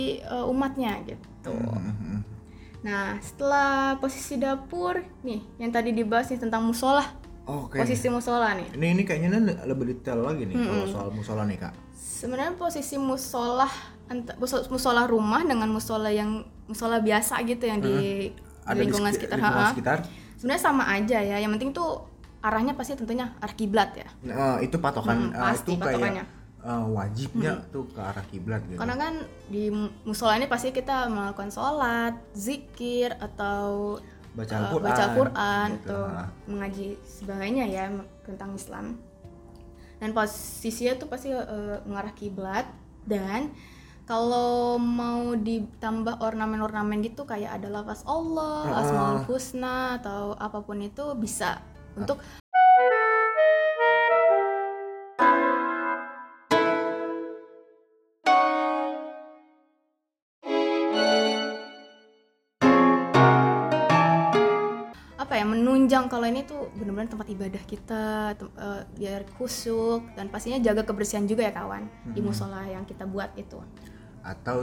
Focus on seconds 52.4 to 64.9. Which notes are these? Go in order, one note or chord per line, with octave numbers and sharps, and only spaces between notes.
F#5
B4
A4
D#5
A#4
E5
G4
B3 C#4 E4 C5
E4 A4 B4
C#4 D#4 F#5 C#6
C#4 E4 G#4
A3 C#4 D5 F#5 F#6
F3 C4 G#4 A#4 C#5
C3 G#3 D#4 F#4 A#4 F#5
D#4
E3 E4 C5 G#5 A5
A#3 G#4